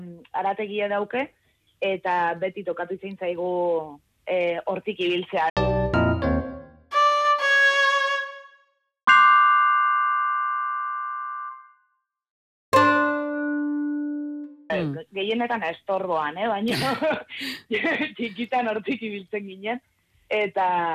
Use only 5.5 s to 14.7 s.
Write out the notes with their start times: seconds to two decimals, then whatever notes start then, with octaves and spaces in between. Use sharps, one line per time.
5.57 B1 G4 D5 A5
5.93 F2 A#2 E4 D#5 F6
6.22 D#2 C4 C5 C#5
6.92 D5
7.40 C#5
9.07 C6 D6 F#6 G6 C7 F7
12.73 D4 C5